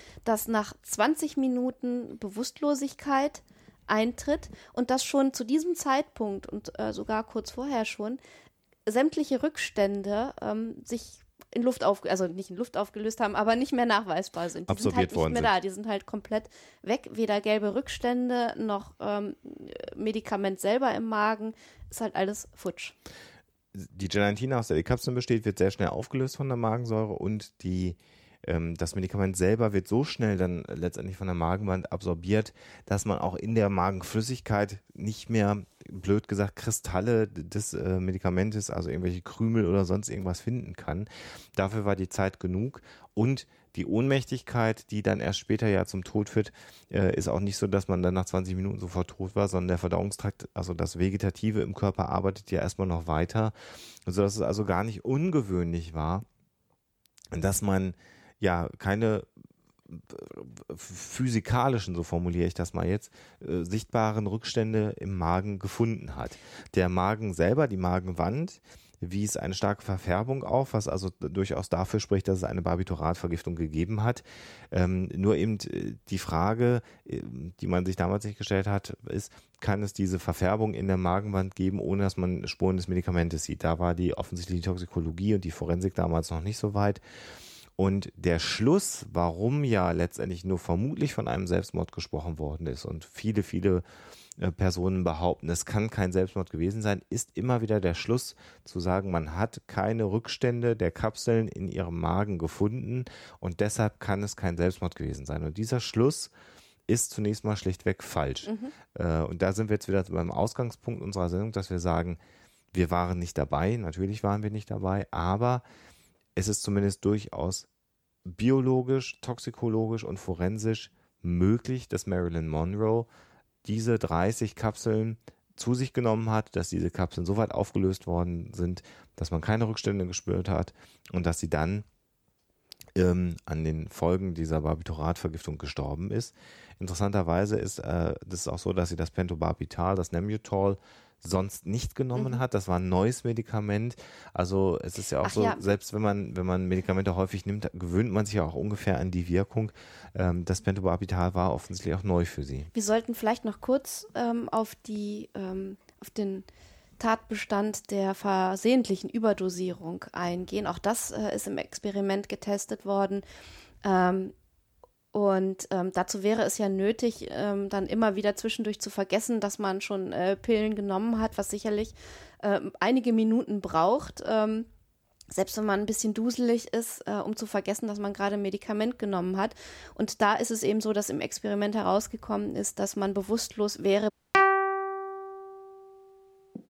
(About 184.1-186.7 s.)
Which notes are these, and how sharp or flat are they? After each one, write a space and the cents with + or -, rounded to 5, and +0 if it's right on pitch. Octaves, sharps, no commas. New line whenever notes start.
G4 -25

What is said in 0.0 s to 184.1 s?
dass nach 20 Minuten Bewusstlosigkeit eintritt und dass schon zu diesem Zeitpunkt und äh, sogar kurz vorher schon sämtliche Rückstände ähm, sich in Luft auf, also nicht in Luft aufgelöst haben, aber nicht mehr nachweisbar sind. Die Absorbiert sind halt nicht mehr sind. da, die sind halt komplett weg. Weder gelbe Rückstände noch ähm, Medikament selber im Magen, ist halt alles futsch. Die Gelatine, aus der die Kapseln besteht, wird sehr schnell aufgelöst von der Magensäure und die ähm, das Medikament selber wird so schnell dann letztendlich von der Magenwand absorbiert, dass man auch in der Magenflüssigkeit nicht mehr, blöd gesagt, Kristalle des äh, Medikamentes, also irgendwelche Krümel oder sonst irgendwas finden kann. Dafür war die Zeit genug und die Ohnmächtigkeit, die dann erst später ja zum Tod führt, äh, ist auch nicht so, dass man dann nach 20 Minuten sofort tot war, sondern der Verdauungstrakt, also das Vegetative im Körper arbeitet ja erstmal noch weiter, sodass es also gar nicht ungewöhnlich war, dass man ja keine physikalischen, so formuliere ich das mal jetzt, äh, sichtbaren Rückstände im Magen gefunden hat. Der Magen selber, die Magenwand, wies eine starke Verfärbung auf, was also durchaus dafür spricht, dass es eine Barbituratvergiftung gegeben hat. Ähm, nur eben äh, die Frage, äh, die man sich damals nicht gestellt hat, ist, kann es diese Verfärbung in der Magenwand geben, ohne dass man Spuren des Medikamentes sieht? Da war die offensichtlich die Toxikologie und die Forensik damals noch nicht so weit. Und der Schluss, warum ja letztendlich nur vermutlich von einem Selbstmord gesprochen worden ist und viele, viele äh, Personen behaupten, es kann kein Selbstmord gewesen sein, ist immer wieder der Schluss zu sagen, man hat keine Rückstände der Kapseln in ihrem Magen gefunden und deshalb kann es kein Selbstmord gewesen sein. Und dieser Schluss ist zunächst mal schlichtweg falsch. Mhm. Äh, und da sind wir jetzt wieder beim Ausgangspunkt unserer Sendung, dass wir sagen, wir waren nicht dabei, natürlich waren wir nicht dabei, aber es ist zumindest durchaus biologisch, toxikologisch und forensisch möglich, dass Marilyn Monroe diese 30 Kapseln zu sich genommen hat, dass diese Kapseln so weit aufgelöst worden sind, dass man keine Rückstände gespürt hat und dass sie dann ähm, an den Folgen dieser Barbituratvergiftung gestorben ist. Interessanterweise ist äh, auch so, dass sie das Pentobarbital, das Nembutal, sonst nicht genommen mhm. hat. Das war ein neues Medikament. Also es ist ja auch Ach, so, ja. selbst wenn man, wenn man Medikamente häufig nimmt, gewöhnt man sich ja auch ungefähr an die Wirkung. Ähm, das Pentobarbital war offensichtlich auch neu für sie. Wir sollten vielleicht noch kurz ähm, auf die, ähm, auf den Tatbestand der versehentlichen Überdosierung eingehen. Auch das äh, ist im Experiment getestet worden. Ähm, Und ähm, dazu wäre es ja nötig, ähm, dann immer wieder zwischendurch zu vergessen, dass man schon äh, Pillen genommen hat, was sicherlich äh, einige Minuten braucht. Ähm, selbst wenn man ein bisschen duselig ist, äh, um zu vergessen, dass man gerade ein Medikament genommen hat. Und da ist es eben so, dass im Experiment herausgekommen ist, dass man bewusstlos wäre,